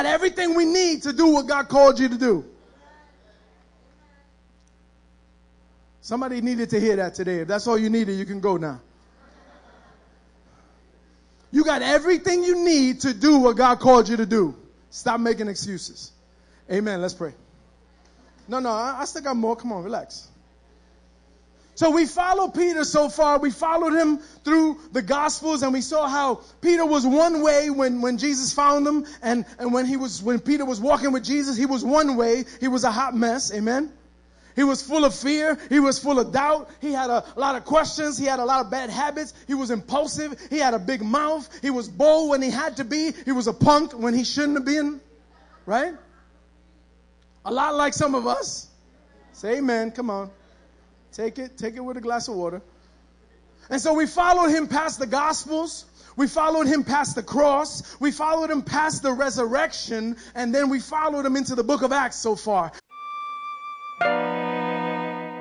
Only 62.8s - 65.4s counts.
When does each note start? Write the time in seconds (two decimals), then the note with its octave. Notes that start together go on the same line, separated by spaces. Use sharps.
62.94 D6
64.01 F3 B3 D#4 D5 F5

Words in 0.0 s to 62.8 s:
everything we need to do what God called you to do. Somebody needed to hear that today. If that's all you needed, you can go now. You got everything you need to do what God called you to do. Stop making excuses. Amen. Let's pray. No, no, I, I still got more. Come on, relax. So we followed Peter so far. We followed him through the Gospels, and we saw how Peter was one way when, when Jesus found him, and, and when he was when Peter was walking with Jesus, he was one way. He was a hot mess. Amen. He was full of fear. He was full of doubt. He had a lot of questions. He had a lot of bad habits. He was impulsive. He had a big mouth. He was bold when he had to be. He was a punk when he shouldn't have been. Right? A lot like some of us. Say amen. Come on. Take it. Take it with a glass of water. And so we followed him past the Gospels. We followed him past the cross. We followed him past the resurrection. And then we followed him into the book of Acts so far.